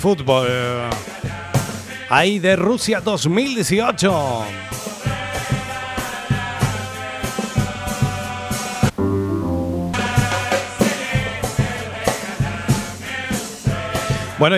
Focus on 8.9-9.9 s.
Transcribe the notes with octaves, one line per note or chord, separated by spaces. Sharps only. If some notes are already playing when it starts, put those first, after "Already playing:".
G2
G3
E3
F2
F2
F3